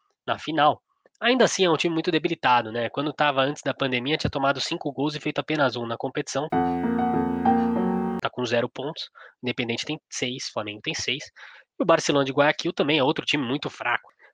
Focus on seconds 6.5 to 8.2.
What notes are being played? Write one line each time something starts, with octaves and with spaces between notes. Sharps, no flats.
F2 F#5
A#3
F#5
F2
A#3 G5
F#3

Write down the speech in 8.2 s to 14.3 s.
tá com zero pontos. Independente tem seis, Flamengo tem seis. E o Barcelona de Guayaquil também é outro time muito fraco.